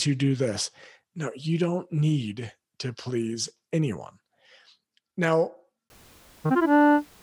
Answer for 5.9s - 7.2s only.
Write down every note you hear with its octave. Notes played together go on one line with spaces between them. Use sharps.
D#3
C4
F4
E4
D4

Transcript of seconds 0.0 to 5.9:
to do this. No, you don't need to please anyone. Now,